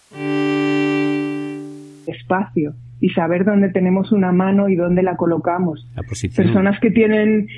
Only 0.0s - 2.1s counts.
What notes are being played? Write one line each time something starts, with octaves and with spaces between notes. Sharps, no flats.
D3 G4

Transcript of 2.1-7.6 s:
espacio y saber dónde tenemos una mano y dónde la colocamos. La. Personas que tienen,